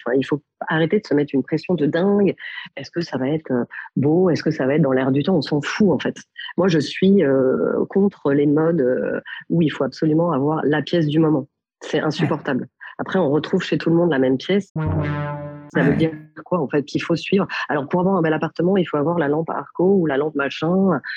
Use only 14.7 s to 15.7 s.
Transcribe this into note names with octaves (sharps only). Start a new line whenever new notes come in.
D#3
F#2
D3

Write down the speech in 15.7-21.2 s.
Ça veut dire quoi en fait qu'il faut suivre? Alors pour avoir un bel appartement, il faut avoir la lampe Arco ou la lampe machin.